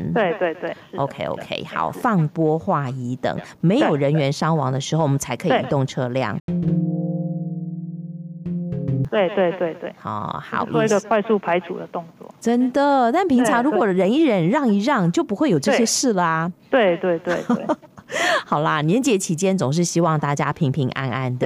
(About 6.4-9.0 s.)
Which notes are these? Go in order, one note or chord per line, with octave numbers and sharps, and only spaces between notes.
F3
D#3
F3
F3
C#3
C3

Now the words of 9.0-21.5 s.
对对对对。好好，做一个快速排除的动作。真的，但平常如果忍一忍、让一让，就不会有这些事啦。对对对对。好啦，年节期间总是希望大家平平安安的。